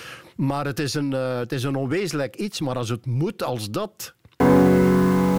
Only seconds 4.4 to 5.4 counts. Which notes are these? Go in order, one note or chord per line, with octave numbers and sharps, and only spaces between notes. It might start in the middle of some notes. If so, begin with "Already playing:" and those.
Already playing: F#2 C#3 F#3 B3